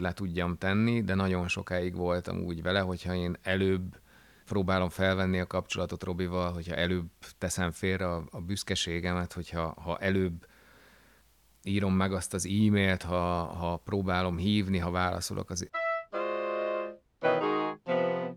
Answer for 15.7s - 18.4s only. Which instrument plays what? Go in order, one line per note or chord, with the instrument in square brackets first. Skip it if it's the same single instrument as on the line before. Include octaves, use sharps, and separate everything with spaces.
[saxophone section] E5
G#3 F4 F#4 C5 D5 D#5
B2 D#3 E3 C#4 B4
D#3 G#3 D#4 F#4 G#4
C3 F3 B3